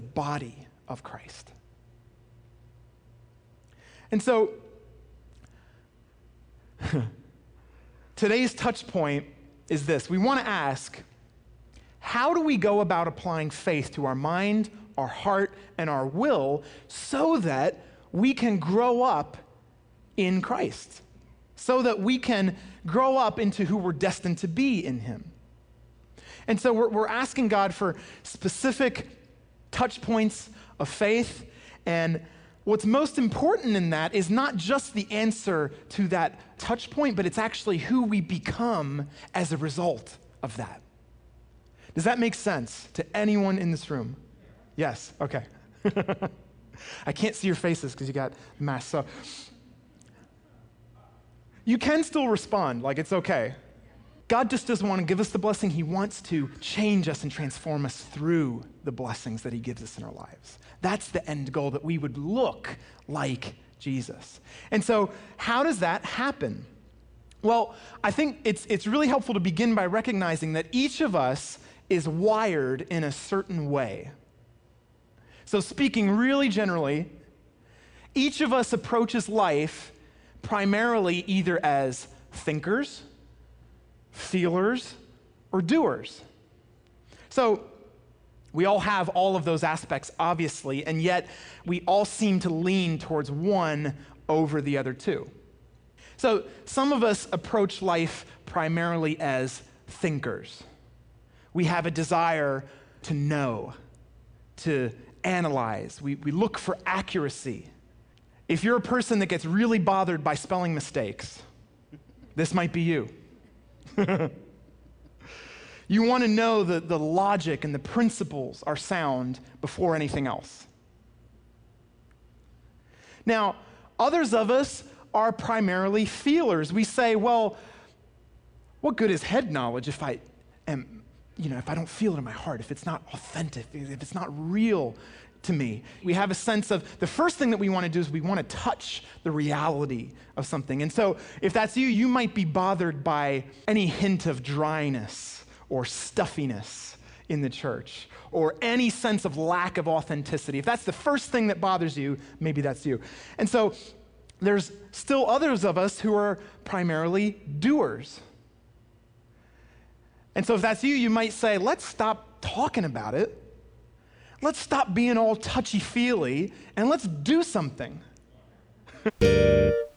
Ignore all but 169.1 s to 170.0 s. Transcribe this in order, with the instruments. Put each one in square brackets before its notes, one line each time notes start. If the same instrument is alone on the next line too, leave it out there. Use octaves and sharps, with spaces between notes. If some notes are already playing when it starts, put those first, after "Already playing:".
[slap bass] D2 G2 [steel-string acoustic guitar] A#4 D5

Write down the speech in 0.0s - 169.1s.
body of Christ. And so, today's touch point is this we want to ask how do we go about applying faith to our mind, our heart, and our will so that we can grow up in Christ? so that we can grow up into who we're destined to be in Him. And so we're, we're asking God for specific touch points of faith. And what's most important in that is not just the answer to that touch point, but it's actually who we become as a result of that. Does that make sense to anyone in this room? Yes, okay. I can't see your faces because you got masks. So you can still respond, like it's okay. God just doesn't want to give us the blessing. He wants to change us and transform us through the blessings that He gives us in our lives. That's the end goal, that we would look like Jesus. And so, how does that happen? Well, I think it's, it's really helpful to begin by recognizing that each of us is wired in a certain way. So, speaking really generally, each of us approaches life primarily either as thinkers, feelers, or doers. So, we all have all of those aspects, obviously, and yet we all seem to lean towards one over the other two. So, some of us approach life primarily as thinkers. We have a desire to know, to analyze, we, we look for accuracy. If you're a person that gets really bothered by spelling mistakes, this might be you. you want to know that the logic and the principles are sound before anything else. Now, others of us are primarily feelers. We say, well, what good is head knowledge if I am you know, if I don't feel it in my heart, if it's not authentic, if it's not real to me, we have a sense of the first thing that we want to do is we want to touch the reality of something. And so, if that's you, you might be bothered by any hint of dryness or stuffiness in the church or any sense of lack of authenticity. If that's the first thing that bothers you, maybe that's you. And so, there's still others of us who are primarily doers. And so, if that's you, you might say, let's stop talking about it. Let's stop being all touchy feely and let's do something.